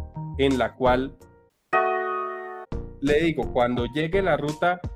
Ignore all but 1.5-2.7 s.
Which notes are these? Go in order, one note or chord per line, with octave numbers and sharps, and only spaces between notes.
A3 F#4 D#5